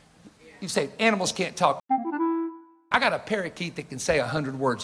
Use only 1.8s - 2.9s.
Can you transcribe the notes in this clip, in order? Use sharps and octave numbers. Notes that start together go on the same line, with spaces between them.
C4
A#3
E4
D4
E4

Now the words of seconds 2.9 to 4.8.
I got a parakeet that can say a hundred words.